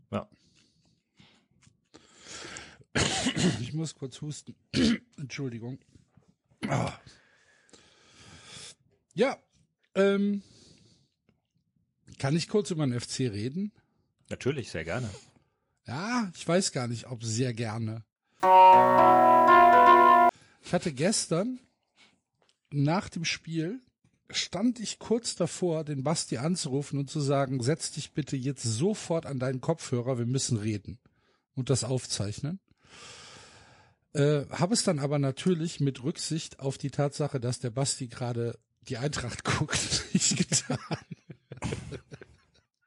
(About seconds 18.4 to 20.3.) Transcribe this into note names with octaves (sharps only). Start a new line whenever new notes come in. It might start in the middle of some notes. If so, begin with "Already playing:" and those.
F#3
B2
E4
F4
B4
F4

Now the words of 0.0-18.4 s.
Ja. Ich muss kurz husten. Entschuldigung. Ah. Ja, ähm, kann ich kurz über den FC reden? Natürlich, sehr gerne. Ja, ich weiß gar nicht, ob sehr gerne.